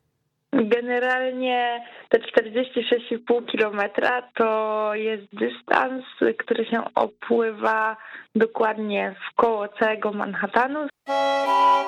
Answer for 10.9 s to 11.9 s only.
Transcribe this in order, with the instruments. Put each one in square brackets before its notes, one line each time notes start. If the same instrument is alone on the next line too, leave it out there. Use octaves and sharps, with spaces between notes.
[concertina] C#4 [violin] E5
[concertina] C#4 [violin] G4 [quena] B5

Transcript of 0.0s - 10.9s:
Generalnie te 46,5 kilometra to jest dystans, który się opływa dokładnie w koło całego Manhattanu.